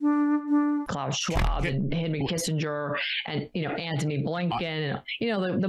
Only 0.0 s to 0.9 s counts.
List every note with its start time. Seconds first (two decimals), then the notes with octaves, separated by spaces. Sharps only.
0.01 D4
0.49 D4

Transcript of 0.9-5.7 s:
Klaus Schwab and Henry Kissinger and you know Antony Blinken and you know the, the